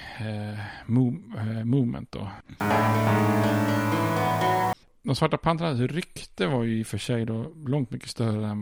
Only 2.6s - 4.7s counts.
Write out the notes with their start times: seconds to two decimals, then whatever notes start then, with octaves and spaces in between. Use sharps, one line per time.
2.61 G#2
2.70 A2 D4
2.94 A3
3.07 G#2
3.18 D4
3.43 D4
3.68 D4
3.92 E3
4.16 B3
4.41 F#3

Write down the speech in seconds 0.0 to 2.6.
eh, move, eh, Movement. Då.